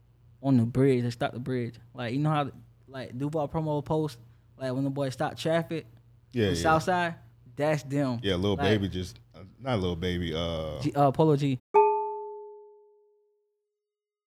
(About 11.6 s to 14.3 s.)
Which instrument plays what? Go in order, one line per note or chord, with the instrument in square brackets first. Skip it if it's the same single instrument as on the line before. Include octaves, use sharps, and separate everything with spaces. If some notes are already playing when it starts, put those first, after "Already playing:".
[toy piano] G#4 A5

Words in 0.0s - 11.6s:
on the bridge. They stopped the bridge. Like you know how like Duval promo post like when the boy stop traffic. Yeah, on yeah. South side. That's them. Yeah, little Like, baby just uh, not little baby. Uh, G, uh, Polo G.